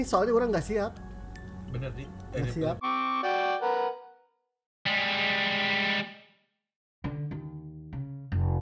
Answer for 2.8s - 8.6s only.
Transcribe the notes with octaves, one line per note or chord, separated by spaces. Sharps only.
C4 C#6 D6
F#4 D5 G5
A#4 B4 F#5
G3 G#3
D3
D#2
C#3
F1